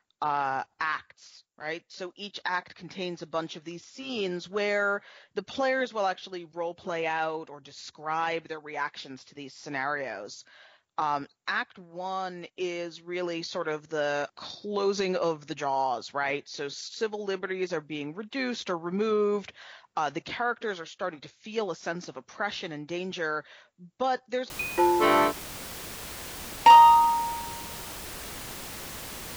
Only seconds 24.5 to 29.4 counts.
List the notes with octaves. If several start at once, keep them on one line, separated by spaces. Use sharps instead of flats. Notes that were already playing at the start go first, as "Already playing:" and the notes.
D#7
F4 C5 A5
G2 D3 A3
A#5 D#6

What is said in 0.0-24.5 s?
uh, acts, right? So each act contains a bunch of these scenes where the players will actually role play out or describe their reactions to these scenarios. Um, act one is really sort of the closing of the jaws, right? So civil liberties are being reduced or removed. Uh, the characters are starting to feel a sense of oppression and danger, but there's